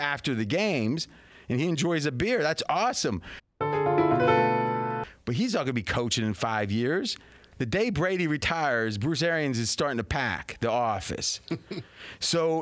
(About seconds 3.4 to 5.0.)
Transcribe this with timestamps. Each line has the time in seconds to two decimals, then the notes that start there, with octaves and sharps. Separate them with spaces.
3.60 D3 A4
3.73 G#4
3.86 D3 F4
3.98 E4
4.11 B2 F4
4.20 B4
4.28 A4
4.37 A3